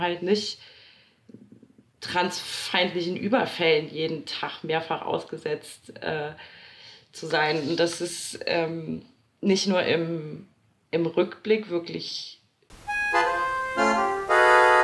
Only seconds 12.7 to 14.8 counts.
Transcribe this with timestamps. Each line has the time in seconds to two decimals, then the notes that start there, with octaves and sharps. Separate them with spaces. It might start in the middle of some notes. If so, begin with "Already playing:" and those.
12.88 G#5
13.14 F4 G#4 B4 A5 C6
13.26 C5
13.77 A3 C#4 F4 C6 F6
13.97 G4
14.29 F#4 G#4 A4 B4 D#5 F5